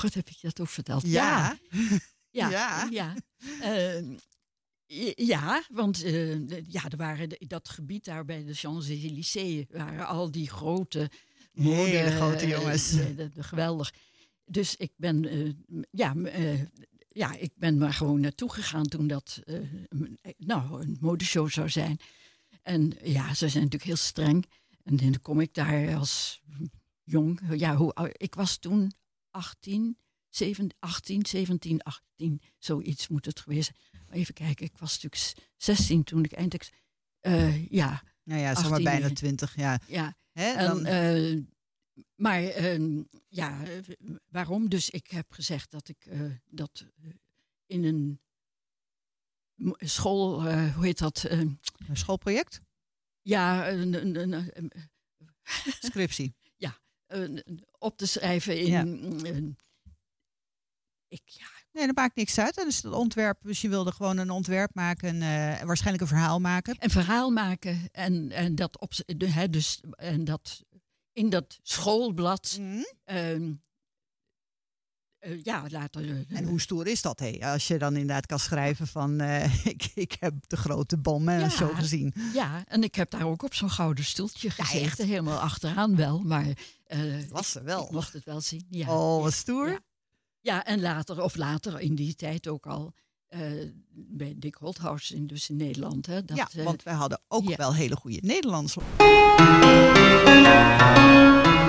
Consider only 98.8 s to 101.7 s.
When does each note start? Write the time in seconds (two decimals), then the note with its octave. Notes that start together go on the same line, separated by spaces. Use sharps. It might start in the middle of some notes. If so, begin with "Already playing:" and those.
99.00 G#4
99.38 E3
99.62 C4
99.95 G3
100.26 C#4
100.45 A#2
100.79 B2
100.96 C#4
101.44 E3